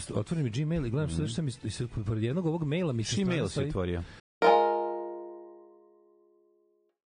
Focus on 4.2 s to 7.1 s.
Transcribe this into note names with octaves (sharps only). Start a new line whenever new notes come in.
G#3 F4 A#4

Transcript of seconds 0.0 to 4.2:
otvorim Gmail i gledam mm. šta mi, sad pored jednog ovog maila mi sa Čiji strane mail si stoji- otvorio?